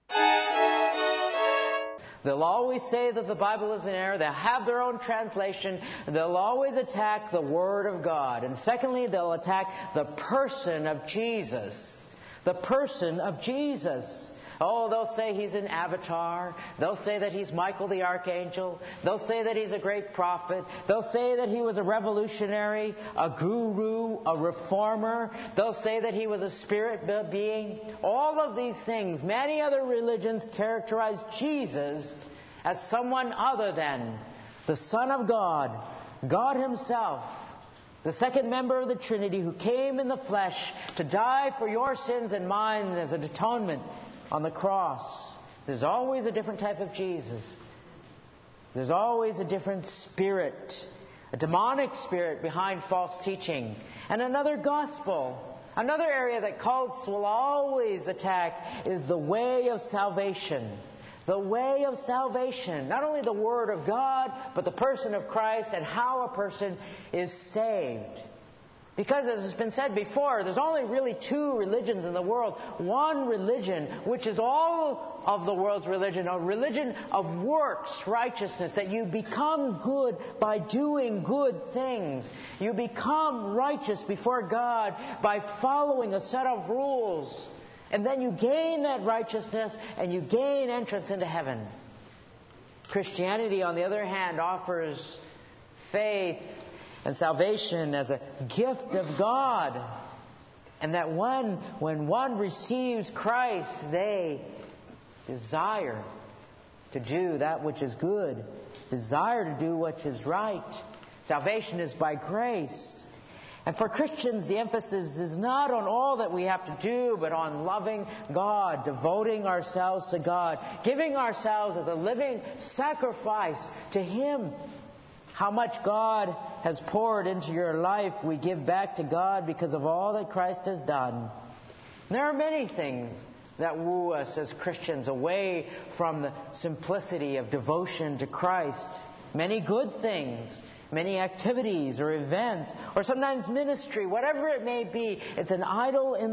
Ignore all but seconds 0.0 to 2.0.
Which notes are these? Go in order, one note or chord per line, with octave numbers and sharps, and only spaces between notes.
D#4 G#4 F#5 A5
D#4 F#4 A4 E5 G#5
D#4 F#4 A4 D#5 F#5
D#4 A4 C#5 E5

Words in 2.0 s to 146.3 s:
They'll always say that the Bible is in error. They'll have their own translation. They'll always attack the Word of God. And secondly, they'll attack the person of Jesus. The person of Jesus. Oh, they'll say he's an avatar. They'll say that he's Michael the archangel. They'll say that he's a great prophet. They'll say that he was a revolutionary, a guru, a reformer. They'll say that he was a spirit being. All of these things, many other religions characterize Jesus as someone other than the Son of God, God Himself the second member of the Trinity who came in the flesh to die for your sins and mine as an atonement on the cross. There's always a different type of Jesus. There's always a different spirit, a demonic spirit behind false teaching, and another gospel. Another area that cults will always attack is the way of salvation. The way of salvation. Not only the Word of God, but the person of Christ and how a person is saved. Because, as has been said before, there's only really two religions in the world. One religion, which is all of the world's religion, a religion of works, righteousness, that you become good by doing good things. You become righteous before God by following a set of rules. And then you gain that righteousness and you gain entrance into heaven. Christianity, on the other hand, offers faith and salvation as a gift of God. And that one, when one receives Christ, they desire to do that which is good, desire to do what is right. Salvation is by grace. And for Christians, the emphasis is not on all that we have to do, but on loving God, devoting ourselves to God, giving ourselves as a living sacrifice to Him. How much God has poured into your life, we give back to God because of all that Christ has done. There are many things that woo us as Christians away from the simplicity of devotion to Christ. Many good things, many activities or events, or sometimes ministry, whatever it may be, it's an idol in